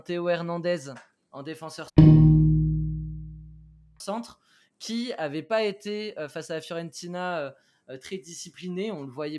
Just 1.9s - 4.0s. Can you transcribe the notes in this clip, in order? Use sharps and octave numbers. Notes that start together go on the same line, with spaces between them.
A#1 D#3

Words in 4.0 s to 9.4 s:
centre qui avait pas été euh, face à la Fiorentina euh, euh, très discipliné. On le voyait